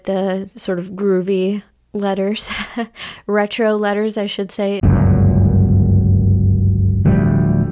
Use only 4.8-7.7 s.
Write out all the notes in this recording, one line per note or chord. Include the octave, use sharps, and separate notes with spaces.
G1 C#2 F#2 A#2
D1 D2 F3 G3